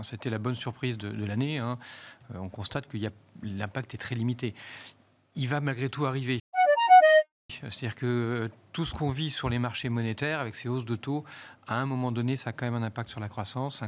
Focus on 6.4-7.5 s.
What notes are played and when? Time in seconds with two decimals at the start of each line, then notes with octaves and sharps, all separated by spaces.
6.54 F#5
6.66 D5
6.78 A#5
6.89 F#5
7.01 D#5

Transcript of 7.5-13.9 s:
C'est-à-dire que tout ce qu'on vit sur les marchés monétaires avec ces hausses de taux, à un moment donné, ça a quand même un impact sur la croissance, ça a